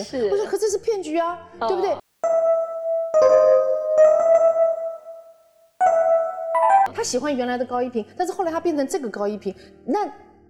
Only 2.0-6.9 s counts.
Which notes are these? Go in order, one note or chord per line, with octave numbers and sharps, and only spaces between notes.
E5
D#5
C5
D#5
D#5
E5
E5
E5
F#5
E5
B5
A5
G5